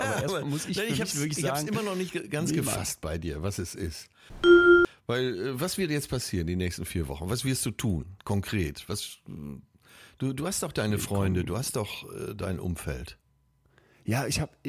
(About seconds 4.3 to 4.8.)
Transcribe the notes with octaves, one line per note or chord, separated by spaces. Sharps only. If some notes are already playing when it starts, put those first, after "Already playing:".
F4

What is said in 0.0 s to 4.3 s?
ja, aber erstmal muss ich, nein, ich hab's, wirklich ich sagen. Ich immer noch nicht ganz gefasst bei dir, was es ist.